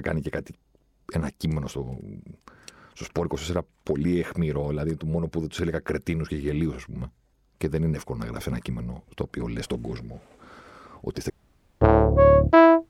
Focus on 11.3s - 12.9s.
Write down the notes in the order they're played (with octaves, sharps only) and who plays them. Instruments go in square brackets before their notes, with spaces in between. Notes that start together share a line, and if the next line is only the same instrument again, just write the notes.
[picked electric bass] D1 [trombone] A2
[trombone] C#5
E4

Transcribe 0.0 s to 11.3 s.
κάνει και κάτι, ένα κείμενο στο, στο Σπόρ 24 πολύ εχμηρό. Δηλαδή, το μόνο που δεν τους έλεγα κρετίνους και γελίους, ας πούμε. Και δεν είναι εύκολο να γράφει ένα κείμενο το οποίο λες στον κόσμο ότι είστε